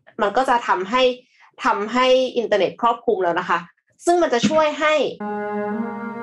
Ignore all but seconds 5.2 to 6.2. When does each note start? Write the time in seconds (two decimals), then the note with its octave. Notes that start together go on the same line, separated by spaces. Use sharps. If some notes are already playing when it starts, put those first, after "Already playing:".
Already playing: G#3
5.75 A#3